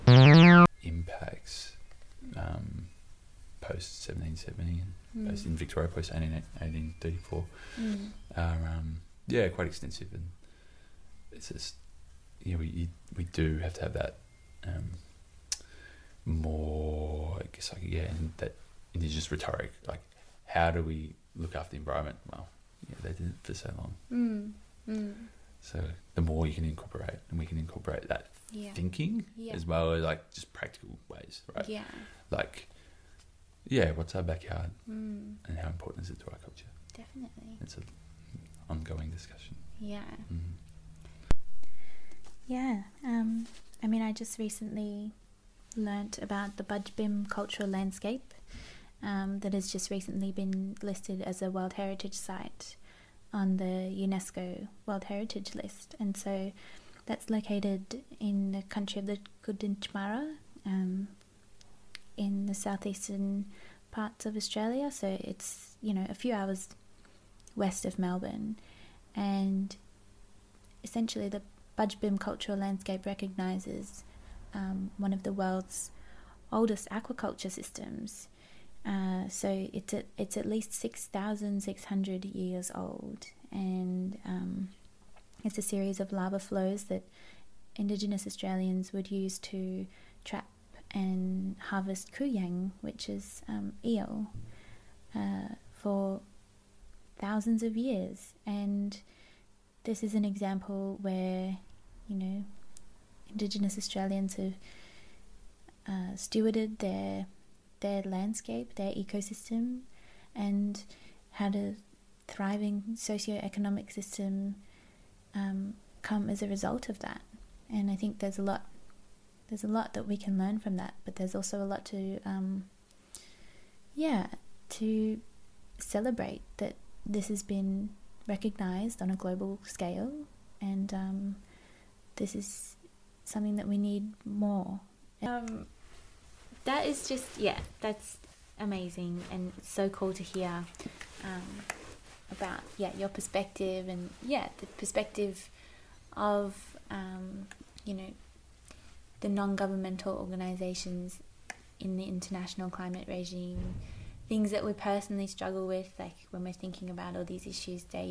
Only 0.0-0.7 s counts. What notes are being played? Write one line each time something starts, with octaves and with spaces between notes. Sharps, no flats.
B2
C3
D3
E3
F3